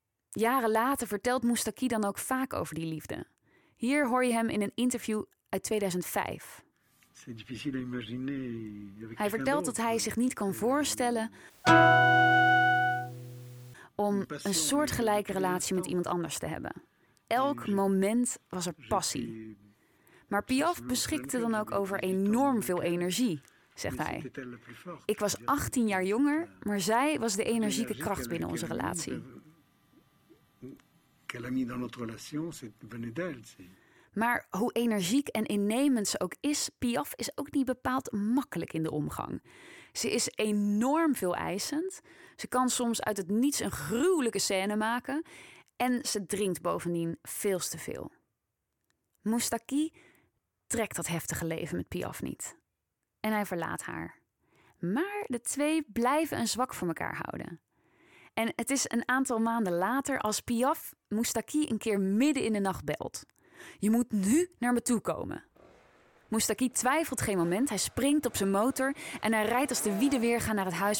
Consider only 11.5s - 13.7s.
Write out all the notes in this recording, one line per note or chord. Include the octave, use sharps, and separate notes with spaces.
B2 E4 F#5